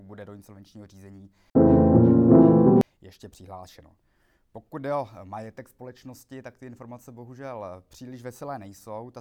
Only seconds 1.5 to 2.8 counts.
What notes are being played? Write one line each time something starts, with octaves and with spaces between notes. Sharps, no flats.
F2 C#3 E3 A3 C4
A#2 F3 A#3 C#4
E3 A3 C4 F4
B2 G3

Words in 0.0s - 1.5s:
bude do insolvenčního řízení